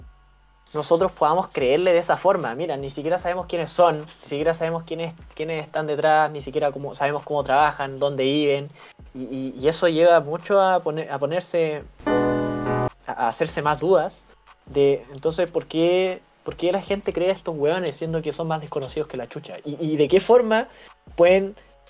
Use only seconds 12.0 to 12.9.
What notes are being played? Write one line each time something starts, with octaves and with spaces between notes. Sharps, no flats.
B2 G#3 B3 D4
B2 G#3 B3